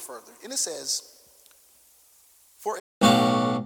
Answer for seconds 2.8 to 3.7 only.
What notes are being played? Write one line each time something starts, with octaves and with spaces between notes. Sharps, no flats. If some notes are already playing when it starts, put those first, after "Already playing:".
B1 A2 F#4 G4 F5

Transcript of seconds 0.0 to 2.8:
further. And it says, For